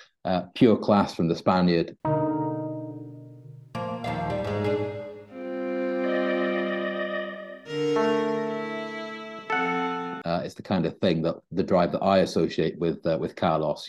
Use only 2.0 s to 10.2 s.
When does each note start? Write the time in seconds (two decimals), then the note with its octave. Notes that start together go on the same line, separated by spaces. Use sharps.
2.05 B2 D3 D#4 A#4
3.75 F3 A#3
4.04 D#2 F3 F5
4.30 G3
4.44 G#2 G#3
4.64 D4 G#4
5.32 G3 C4 F4
6.04 D5 D#5
7.67 D3 A#4
7.96 A3
8.46 E4
9.50 F3 C4 A4 F#5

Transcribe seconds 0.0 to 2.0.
Uh, pure class from the Spaniard.